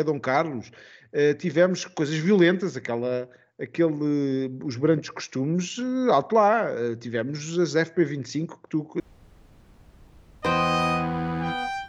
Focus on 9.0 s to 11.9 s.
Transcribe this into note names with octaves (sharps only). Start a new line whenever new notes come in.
E2 B3 C5 D#5 G5
G5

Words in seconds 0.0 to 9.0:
Dom Carlos, uh, tivemos coisas violentas, aquela aquele, os brancos costumes, eh, alto lá. Tivemos as FP25 que tu